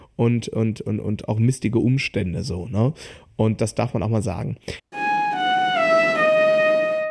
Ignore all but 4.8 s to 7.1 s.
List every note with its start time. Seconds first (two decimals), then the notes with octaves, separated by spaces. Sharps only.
4.95 G#5
5.37 F#5
5.77 E5
6.20 D#5